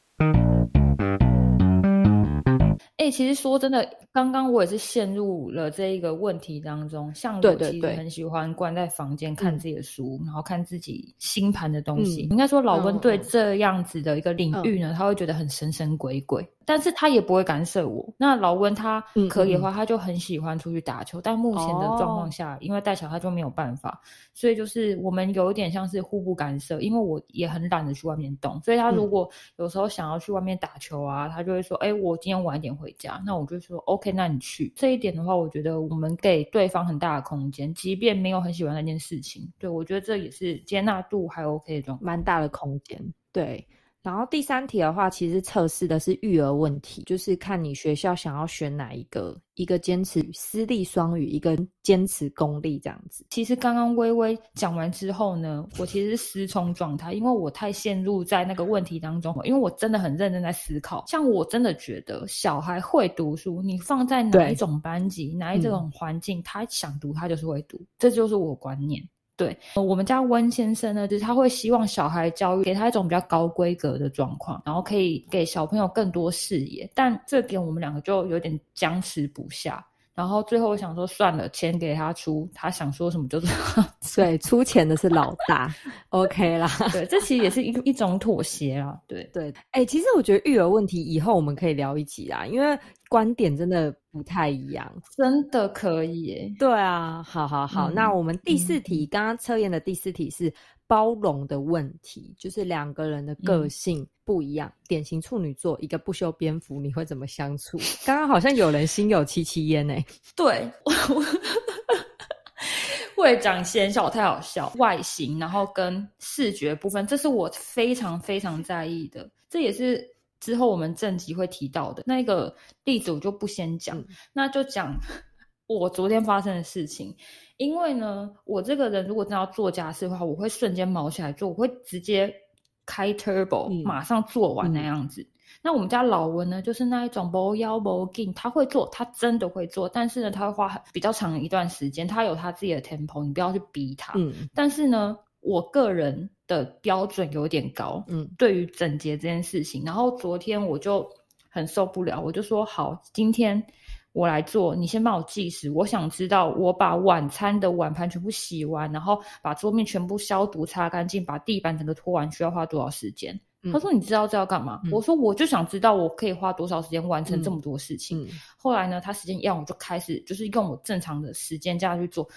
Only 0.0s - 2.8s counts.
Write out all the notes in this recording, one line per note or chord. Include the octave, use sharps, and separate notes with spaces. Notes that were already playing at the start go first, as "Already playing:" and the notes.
D#3
A#1
C#2
G2
B1
F#2
G3
G#2
D2
C3
G#1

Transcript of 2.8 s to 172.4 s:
哎，其实说真的，刚刚我也是陷入了这一个问题当中。像我其实很喜欢关在房间看自己的书，然后看自己星盘的东西。应该说，老温对这样子的一个领域呢，他会觉得很神神鬼鬼，但是他也不会干涉我。那老温他可以的话，他就很喜欢出去打球，但目前的状况下，因为带小孩就没有办法，所以就是我们有一点像是互不干涉，因为我也。很懒得去外面动，所以他如果有时候想要去外面打球啊，他就会说：“哎，我今天晚一点回家。”那我就说：“OK，那你去。”这一点的话，我觉得我们给对方很大的空间，即便没有很喜欢那件事情，对我觉得这也是接纳度还 OK 的，蛮大的空间。对，然后第三题的话，其实测试的是育儿问题，就是看你学校想要选哪一个，一个坚持私立双语，一个坚持公立这样子。其实刚刚微微讲完之后呢，我其实是失聪状态，因为我太陷入在那个问题当中，因为我真的很认真在思考。像我真的觉得小孩会读书，你放在哪一种班级，哪一种环境，他想读他就是会读，这就是我观念。对，我们家温先生呢，就是他会希望小孩教育给他一种比较高规格的状况，然后可以给小朋友更多视野。但这点我们两个就有点僵持不下。然后最后我想说，算了，钱给他出，他想说什么就是。对，出钱的是老大，OK 啦。对，这其实也是一一种妥协啊。对对，哎，其实我觉得育儿问题以后我们可以聊一集啊，因为。观点真的不太一样，真的可以。对啊，好好好，那我们第四题，刚刚测验的第四题是包容的问题，就是两个人的个性不一样，典型处女座，一个不修边幅，你会怎么相处？刚刚好像有人心有戚戚焉呢。对，会长显小太好笑，外形，然后跟视觉部分，这是我非常非常在意的，这也是。之后我们正集会提到的那个例子，我就不先讲，那就讲我昨天发生的事情。因为呢，我这个人如果真要做家事的话，我会瞬间毛起来做，我会直接 开 turbo，马上做完那样子。那我们家老文呢，就是那一种不腰不劲，他会做，他真的会做，但是呢，他会花比较长一段时间，他有他自己的 tempo，你不要去逼他。嗯，但是呢。我个人的标准有点高，嗯，对于整洁这件事情，然后昨天我就很受不了，我就说好，今天我来做，你先帮我计时，我想知道我把晚餐的碗盘全部洗完，然后把桌面全部消毒擦干净，把地板整个拖完，需要花多少时间？他说：“你知道这要干嘛？”我说：“我就想知道我可以花多少时间完成这么多事情。”后来呢，他时间一样，我就开始就是用我正常的时间这样去做。